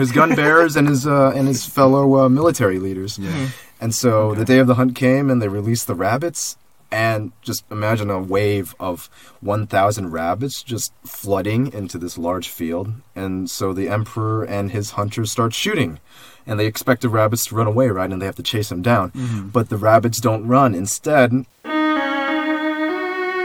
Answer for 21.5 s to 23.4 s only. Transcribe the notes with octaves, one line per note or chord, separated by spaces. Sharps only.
D#4
C#4
D#4
F#4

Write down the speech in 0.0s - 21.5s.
his gun bearers and his uh, and his fellow uh, military leaders. Yeah. And so the day of the hunt came, and they released the rabbits. And just imagine a wave of 1,000 rabbits just flooding into this large field. And so the emperor and his hunters start shooting. And they expect the rabbits to run away, right? And they have to chase them down. But the rabbits don't run. Instead,